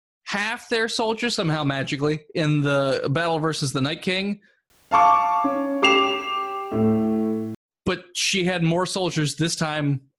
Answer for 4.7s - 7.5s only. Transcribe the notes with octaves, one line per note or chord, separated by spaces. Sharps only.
F5 A5 C#6 D6
C#4
G4 D6 C7 E7 F7
A2 A3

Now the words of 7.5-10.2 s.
but she had more soldiers this time